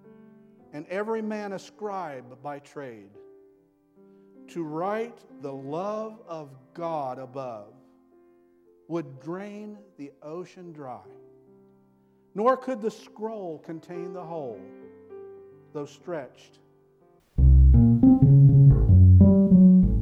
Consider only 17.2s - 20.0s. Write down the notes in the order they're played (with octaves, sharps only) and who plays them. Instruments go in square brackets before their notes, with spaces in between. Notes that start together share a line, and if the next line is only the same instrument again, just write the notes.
[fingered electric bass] C2
A#2
C4
C#3
C#3
A1
F#2
G3
F#3
A1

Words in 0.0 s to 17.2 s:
and every man a scribe by trade, to write the love of God above would drain the ocean dry, nor could the scroll contain the whole, though stretched